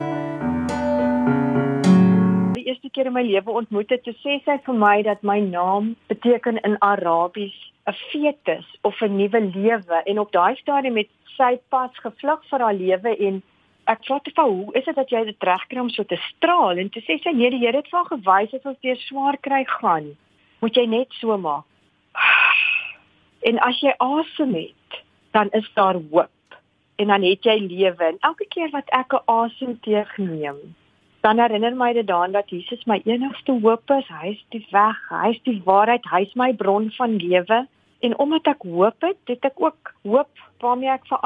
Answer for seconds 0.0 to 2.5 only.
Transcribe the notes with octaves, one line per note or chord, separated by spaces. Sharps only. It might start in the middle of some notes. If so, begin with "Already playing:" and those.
Already playing: D3 D4 E4
D4
E2
B3 D4
B3
C#3
C#3
A2 F#3
A3